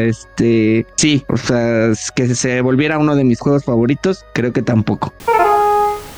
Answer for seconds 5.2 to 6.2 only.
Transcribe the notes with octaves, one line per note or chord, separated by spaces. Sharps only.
A#4
A4
F4
G#4